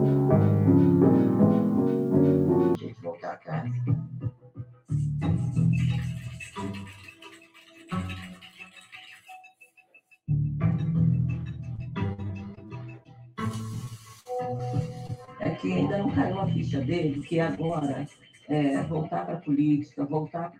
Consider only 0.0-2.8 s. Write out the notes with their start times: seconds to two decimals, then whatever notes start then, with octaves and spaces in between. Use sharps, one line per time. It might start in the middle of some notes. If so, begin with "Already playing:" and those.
Already playing: C#2 C#3 F#3 A3
0.29 G#2 D#3 G3
0.65 F2 C#3 F3
1.01 A#2 G3 C4 D#4
1.39 A2 E3 G#3 B3
1.74 C#3 F#3 A#3
2.11 F#2 D3 F#3 A#3 C#4
2.47 C3 F3 A#3 C#4 F#4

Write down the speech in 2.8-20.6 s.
jeito de voltar atrás. Que ainda não caiu a ficha dele, que agora é, voltar para a política, voltar para